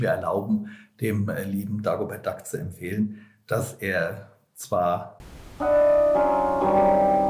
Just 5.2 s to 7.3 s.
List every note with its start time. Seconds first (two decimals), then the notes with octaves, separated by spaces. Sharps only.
5.60 D4 E4 D#5 F#5
6.14 F#3 C#4 F4
6.61 G2 D#3 F#3 G3
6.77 C3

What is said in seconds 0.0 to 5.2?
mir erlauben, dem äh, lieben Dagobert Duck zu empfehlen, dass er zwar